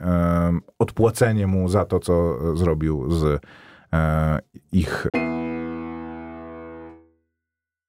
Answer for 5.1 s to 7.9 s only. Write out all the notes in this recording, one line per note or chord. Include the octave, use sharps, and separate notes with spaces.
E2 B3 E5 C7 D#7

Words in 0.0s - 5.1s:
e, odpłacenie mu za to, co e, zrobił z e, ich